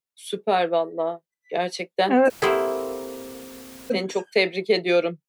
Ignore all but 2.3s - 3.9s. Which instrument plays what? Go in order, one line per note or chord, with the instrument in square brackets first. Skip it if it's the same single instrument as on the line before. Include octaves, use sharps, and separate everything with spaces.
[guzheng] A#3 C4 E4 [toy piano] G4 A4 F#5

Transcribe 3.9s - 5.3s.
seni çok tebrik ediyorum.